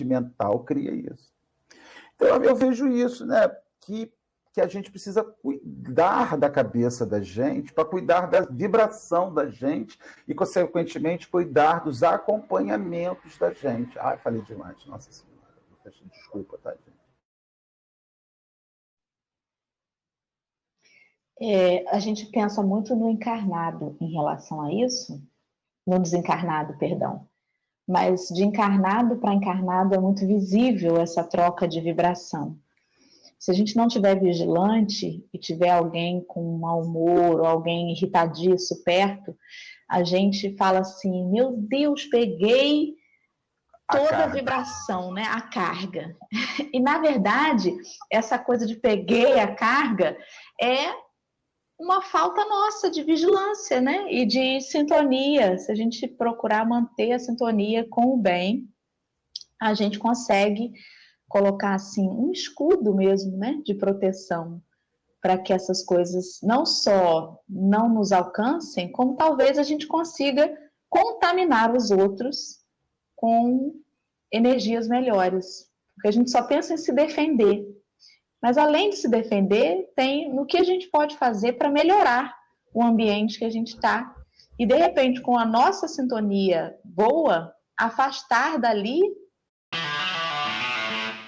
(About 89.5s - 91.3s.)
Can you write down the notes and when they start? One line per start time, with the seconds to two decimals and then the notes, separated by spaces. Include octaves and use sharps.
89.74 E3
89.84 D3
89.99 F#3
90.15 E3
90.30 D3
90.45 A2
90.60 B2
90.76 A2
90.91 A2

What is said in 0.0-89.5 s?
mental cria isso. Então, eu vejo isso, né? Que, que a gente precisa cuidar da cabeça da gente, para cuidar da vibração da gente e, consequentemente, cuidar dos acompanhamentos da gente. Ai, falei demais, nossa senhora. Desculpa, tá, gente? É, a gente pensa muito no encarnado em relação a isso, no desencarnado, perdão. Mas de encarnado para encarnado é muito visível essa troca de vibração. Se a gente não tiver vigilante e tiver alguém com mau humor ou alguém irritadiço perto, a gente fala assim: meu Deus, peguei toda a, a vibração, né? A carga. E na verdade, essa coisa de peguei a carga é uma falta nossa de vigilância, né? E de sintonia. Se a gente procurar manter a sintonia com o bem, a gente consegue colocar assim um escudo mesmo, né, de proteção para que essas coisas não só não nos alcancem, como talvez a gente consiga contaminar os outros com energias melhores, porque a gente só pensa em se defender. Mas além de se defender, tem no que a gente pode fazer para melhorar o ambiente que a gente está. E de repente, com a nossa sintonia boa, afastar dali,